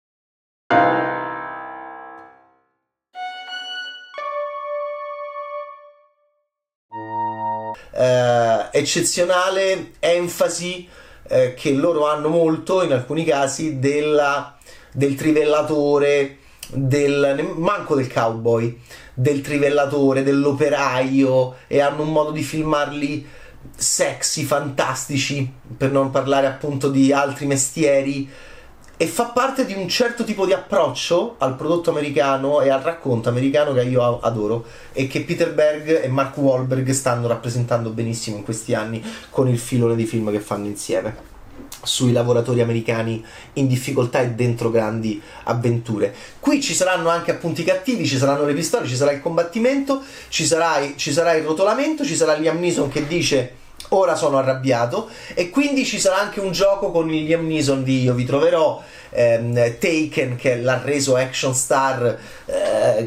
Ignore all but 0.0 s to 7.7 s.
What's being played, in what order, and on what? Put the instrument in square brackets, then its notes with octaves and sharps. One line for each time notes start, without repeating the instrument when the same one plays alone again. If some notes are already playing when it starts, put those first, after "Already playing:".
[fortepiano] C2 E3 D#4 F5 F#6
[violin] F#5
F#6
[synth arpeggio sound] D5 C#6
[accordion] A2 A#5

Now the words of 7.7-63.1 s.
eh, eccezionale enfasi eh, che loro hanno molto in alcuni casi della, del trivellatore, del, manco del cowboy, del trivellatore, dell'operaio e hanno un modo di filmarli sexy, fantastici, per non parlare appunto di altri mestieri, e fa parte di un certo tipo di approccio al prodotto americano e al racconto americano che io adoro e che Peter Berg e Mark Wahlberg stanno rappresentando benissimo in questi anni con il filone di film che fanno insieme sui lavoratori americani in difficoltà e dentro grandi avventure. Qui ci saranno anche appunti cattivi, ci saranno le pistole, ci sarà il combattimento, ci sarà, ci sarà il rotolamento, ci sarà Liam Neeson che dice ora sono arrabbiato e quindi ci sarà anche un gioco con il Liam Neeson di Io vi troverò ehm, Taken che l'ha reso action star eh,